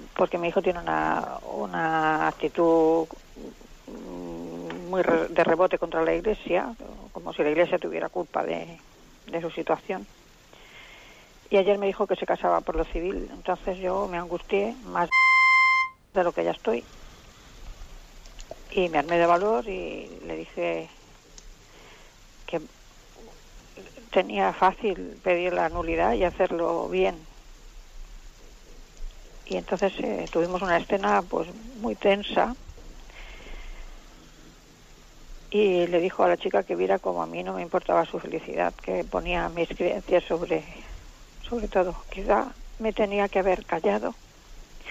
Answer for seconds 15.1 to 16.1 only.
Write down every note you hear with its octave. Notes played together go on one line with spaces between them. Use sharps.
C6